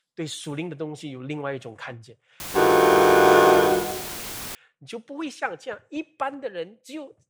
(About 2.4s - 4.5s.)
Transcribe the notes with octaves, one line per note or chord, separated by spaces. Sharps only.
G2 D#3 A3 F4 F#4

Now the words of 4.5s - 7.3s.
你就不会像这样一般的人，只有